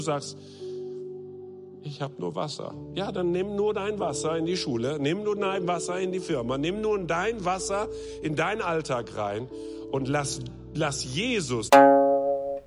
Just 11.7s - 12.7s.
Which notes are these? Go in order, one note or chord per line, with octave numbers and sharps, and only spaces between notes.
C#3